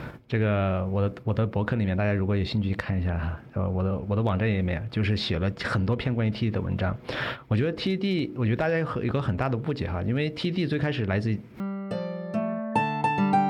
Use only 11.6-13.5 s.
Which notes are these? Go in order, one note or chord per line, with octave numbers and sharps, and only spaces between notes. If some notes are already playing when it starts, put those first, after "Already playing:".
Already playing: G3
F3 D5
A3
D3 A5
A5
G3
G5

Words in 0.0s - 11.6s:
这个我的我的博客里面，大家如果有兴趣看一下哈，呃，我的我的网站里面就是写了很多篇关于 TD 的文章。我觉得 TD，我觉得大家有一个很大的误解哈，因为 TD 最开始来自